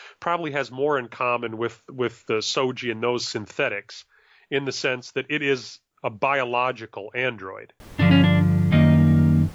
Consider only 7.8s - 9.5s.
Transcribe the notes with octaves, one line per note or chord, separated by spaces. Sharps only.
G2 D3 F3 D4
C#4
D4
F#2 D#3 G3 A#3 D#4